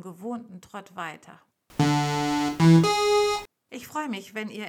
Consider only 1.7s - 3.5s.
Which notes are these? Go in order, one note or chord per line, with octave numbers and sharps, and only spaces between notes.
D3
E3
G#4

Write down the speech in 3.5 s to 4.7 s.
Ich freue mich, wenn ihr